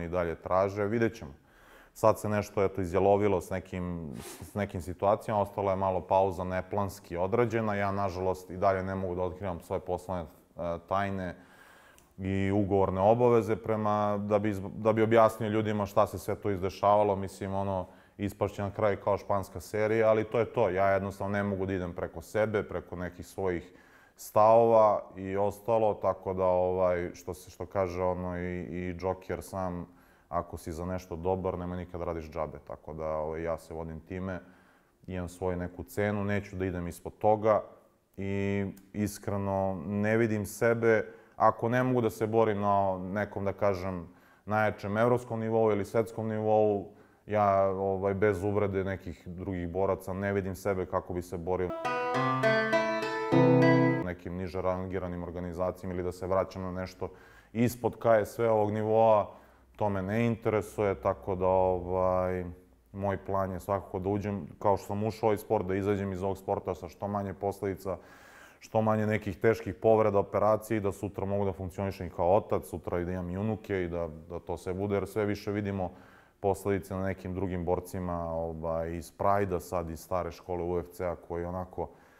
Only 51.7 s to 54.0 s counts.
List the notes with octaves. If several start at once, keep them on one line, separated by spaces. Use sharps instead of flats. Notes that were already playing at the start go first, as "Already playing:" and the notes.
Already playing: E4
B3
C3
A3
E4
A4
C3 E3 B3
E4